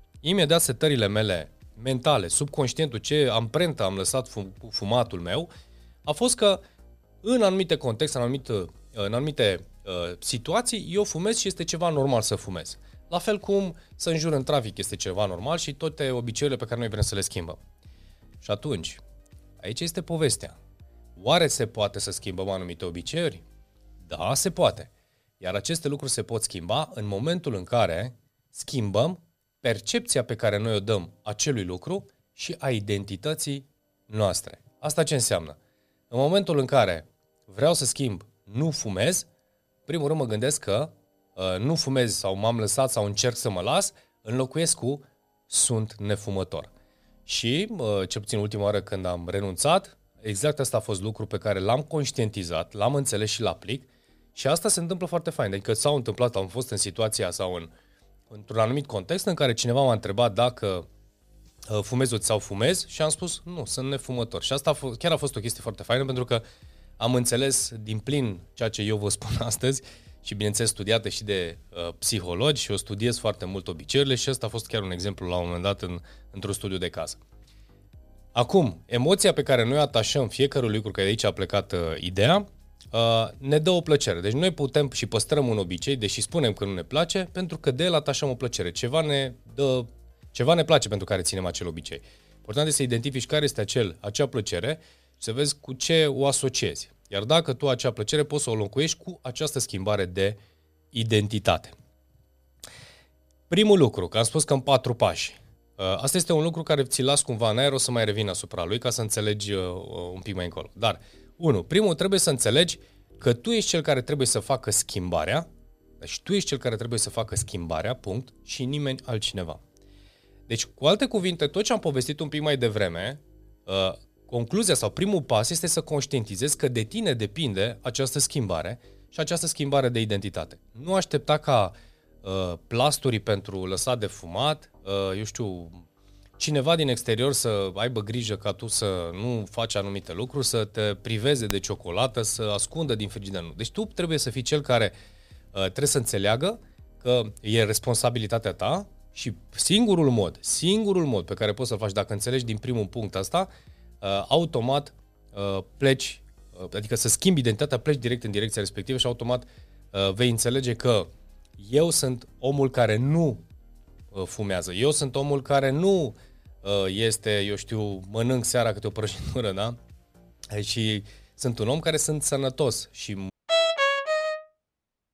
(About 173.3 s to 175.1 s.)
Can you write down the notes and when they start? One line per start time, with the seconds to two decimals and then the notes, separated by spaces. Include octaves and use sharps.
173.50 E5
173.78 C#5
174.07 D#5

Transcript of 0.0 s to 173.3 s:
imediat setările mele mentale, subconștientul, ce amprenta am lăsat fum, fumatul meu, a fost că în anumite contexte, în anumite, în anumite uh, situații, eu fumez și este ceva normal să fumez. La fel cum să înjur în trafic este ceva normal și toate obiceiurile pe care noi vrem să le schimbăm. Și atunci, aici este povestea. Oare se poate să schimbăm anumite obiceiuri? Da, se poate. Iar aceste lucruri se pot schimba în momentul în care schimbăm percepția pe care noi o dăm acelui lucru și a identității noastre. Asta ce înseamnă? În momentul în care vreau să schimb nu fumez, primul rând mă gândesc că Uh, nu fumez sau m-am lăsat sau încerc să mă las, înlocuiesc cu sunt nefumător. Și, uh, cel puțin ultima oară când am renunțat, exact asta a fost lucru pe care l-am conștientizat, l-am înțeles și l-aplic și asta se întâmplă foarte fain. Adică s-au întâmplat, am fost în situația sau în, într-un anumit context în care cineva m-a întrebat dacă uh, fumez sau fumez și am spus nu, sunt nefumător. Și asta a fost, chiar a fost o chestie foarte faină pentru că am înțeles din plin ceea ce eu vă spun astăzi și bineînțeles studiate și de uh, psihologi și o studiez foarte mult obiceiurile și ăsta a fost chiar un exemplu la un moment dat în, într-un studiu de casă. Acum, emoția pe care noi atașăm fiecare lucru, că de aici a plecat uh, ideea, uh, ne dă o plăcere. Deci noi putem și păstrăm un obicei, deși spunem că nu ne place, pentru că de el atașăm o plăcere. Ceva ne dă Ceva ne place pentru care ținem acel obicei. Important este să identifici care este acel, acea plăcere și să vezi cu ce o asociezi. Iar dacă tu acea plăcere poți să o locuiești cu această schimbare de identitate. Primul lucru, că am spus că în patru pași. Uh, asta este un lucru care ți las cumva în aer, o să mai revin asupra lui ca să înțelegi uh, un pic mai încolo. Dar, unu, primul trebuie să înțelegi că tu ești cel care trebuie să facă schimbarea, deci tu ești cel care trebuie să facă schimbarea, punct, și nimeni altcineva. Deci, cu alte cuvinte, tot ce am povestit un pic mai devreme, uh, concluzia sau primul pas este să conștientizezi că de tine depinde această schimbare și această schimbare de identitate. Nu aștepta ca uh, plasturii pentru lăsat de fumat, uh, eu știu, cineva din exterior să aibă grijă ca tu să nu faci anumite lucruri, să te priveze de ciocolată, să ascundă din frigider. Deci tu trebuie să fii cel care uh, trebuie să înțeleagă că e responsabilitatea ta și singurul mod, singurul mod pe care poți să-l faci dacă înțelegi din primul punct asta, uh, automat uh, pleci, uh, adică să schimbi identitatea, pleci direct în direcția respectivă și automat uh, vei înțelege că eu sunt omul care nu uh, fumează, eu sunt omul care nu uh, este, eu știu, mănânc seara câte o prăjitură, da? Și sunt un om care sunt sănătos și